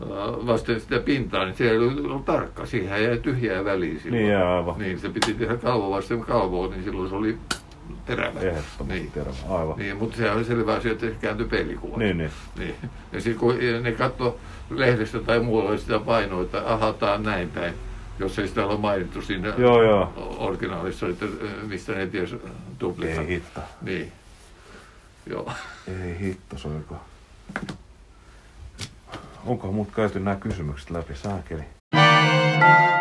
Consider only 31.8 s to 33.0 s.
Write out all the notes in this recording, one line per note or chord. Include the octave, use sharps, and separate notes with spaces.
D2 D#3 A#3 D5 F#5 G5 B5
C5
F3 D#5 F5 A5 F6 B6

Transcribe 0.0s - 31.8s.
vasten sitä pintaa, niin se ei ollut tarkka. Siihen jäi tyhjää väliin silloin. Niin, aivan. Niin, se piti tehdä kalvo vasten kalvoa, niin silloin se oli terävä. Ehdottomasti Niin. terävä, aivan. Niin, mutta sehän oli selvä asia, että se kääntyi peilikuva. Niin, niin. niin. Ja sitten kun ne katso lehdestä tai muualla sitä painoa, että aha, tää on näin päin. Jos ei sitä ole mainittu siinä Joo, joo. originaalissa, että äh, mistä ne ties duplissa. Ei hitto. Niin. Joo. Ei hitto, soiko. Onkohan mut käyty nämä kysymykset läpi, saakeli?